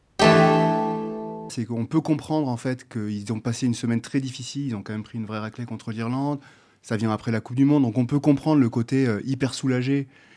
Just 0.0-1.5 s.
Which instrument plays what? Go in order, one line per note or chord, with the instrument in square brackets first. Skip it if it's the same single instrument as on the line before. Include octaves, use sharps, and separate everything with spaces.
[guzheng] E3 A3 G4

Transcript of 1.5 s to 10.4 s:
C'est qu'on peut comprendre en fait qu'ils ont passé une semaine très difficile, ils ont quand même pris une vraie raclée contre l'Irlande. Ça vient après la Coupe du Monde, donc on peut comprendre le côté euh, hyper soulagé